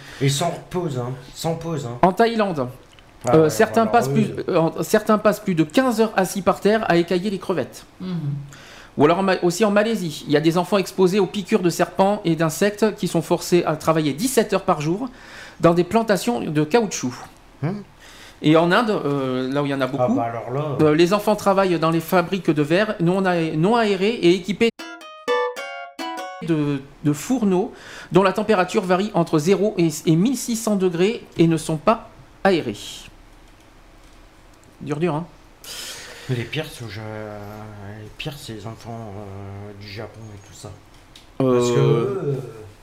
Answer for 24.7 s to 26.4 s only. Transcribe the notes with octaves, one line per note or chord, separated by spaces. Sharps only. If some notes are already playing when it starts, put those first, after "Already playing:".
E4 F5
D#5
B4 C#5 D5 A5
C#5 F5 G5
E4 F#5 B5
C#5 F#5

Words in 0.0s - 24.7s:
Et sans pause, hein. Sans pause, hein. En Thaïlande, Ah euh, ouais, certains, passent oui. plus, euh, en- certains passent plus de 15 heures assis par terre à écailler les crevettes. Mhm. Ou alors aussi en Malaisie, il y a des enfants exposés aux piqûres de serpents et d'insectes qui sont forcés à travailler 17 heures par jour dans des plantations de caoutchouc. Hmm. Et en Inde, euh, là où il y en a Ah beaucoup, bah alors là. euh, les enfants travaillent dans les fabriques de verre non, aé- non aérés et équipés